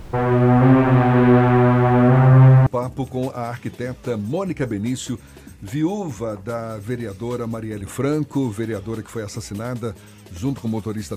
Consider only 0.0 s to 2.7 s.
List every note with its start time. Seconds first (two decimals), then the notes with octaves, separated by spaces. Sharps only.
0.13 B2
0.61 C3
0.87 B2
2.08 C3
2.32 C3